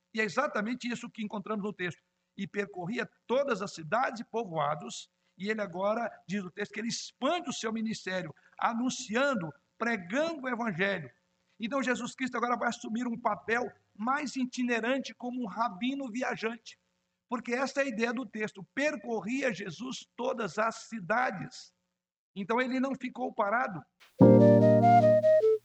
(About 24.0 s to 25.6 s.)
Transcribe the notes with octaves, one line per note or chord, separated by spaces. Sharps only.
A#2 G3 A#3 D4 C5
D5
D#5
F5
D#5
D#5
A4